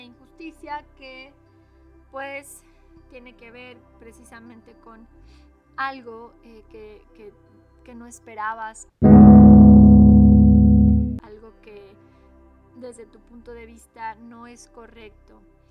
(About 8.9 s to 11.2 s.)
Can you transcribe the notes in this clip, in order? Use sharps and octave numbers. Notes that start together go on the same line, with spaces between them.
D2 G#2 G#3 B3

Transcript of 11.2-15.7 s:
algo que desde tu punto de vista no es correcto.